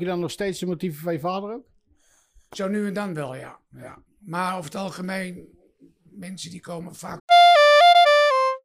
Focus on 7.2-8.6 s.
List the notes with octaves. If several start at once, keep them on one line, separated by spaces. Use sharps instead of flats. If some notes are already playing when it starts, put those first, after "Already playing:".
F5
D5
F5
F5
D5
C5